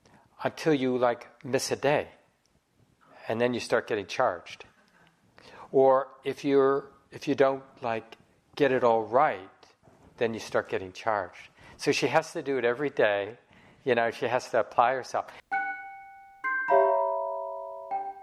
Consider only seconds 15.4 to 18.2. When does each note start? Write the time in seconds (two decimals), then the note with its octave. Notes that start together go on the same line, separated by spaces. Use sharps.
15.52 G5 F#6 C#7
16.44 C6 G6 C7
16.68 G4 C#5 E5 F5 A#5 B5
17.91 G5